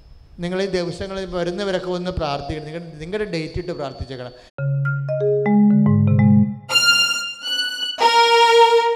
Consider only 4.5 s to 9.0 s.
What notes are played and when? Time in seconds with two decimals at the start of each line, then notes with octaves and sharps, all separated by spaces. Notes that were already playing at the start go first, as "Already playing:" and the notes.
4.58 C#3
4.85 F6
5.09 D#5
5.21 G#4
5.46 G#3
5.71 D3
5.86 G#2
6.08 C3
6.19 G#3
6.70 F6
7.45 F#6
8.02 A#4